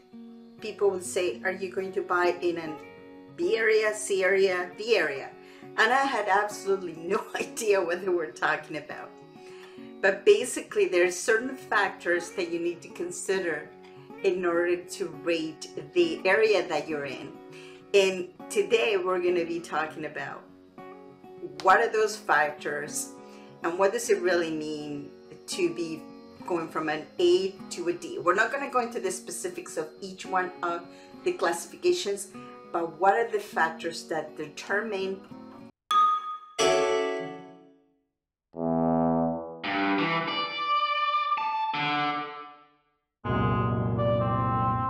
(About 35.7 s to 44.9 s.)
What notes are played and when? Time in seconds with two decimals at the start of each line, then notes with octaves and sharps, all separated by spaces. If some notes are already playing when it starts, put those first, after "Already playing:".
35.91 D#6
36.59 C#4 E4 F#4 A4 D5 E5
38.56 E2
39.64 G2
39.98 E3
40.28 D5
41.38 A5
41.74 D3
43.25 C2 F#2 A#2 G#3
43.98 D5
44.21 C4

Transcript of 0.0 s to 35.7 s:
people would say, Are you going to buy in an B area, C area, D area? And I had absolutely no idea what they were talking about. But basically, there are certain factors that you need to consider in order to rate the area that you're in. And today we're going to be talking about what are those factors and what does it really mean to be going from an A to a D. We're not going to go into the specifics of each one of the classifications, but what are the factors that determine